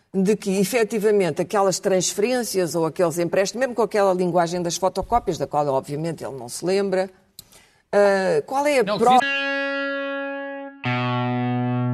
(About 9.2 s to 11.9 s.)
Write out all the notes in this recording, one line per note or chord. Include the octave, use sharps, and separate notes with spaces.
C#4
B2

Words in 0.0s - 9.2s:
de que efetivamente aquelas transferências ou aqueles empréstimos, mesmo com aquela linguagem das fotocópias, da qual obviamente ele não se lembra, ah, qual é a Não, que prova?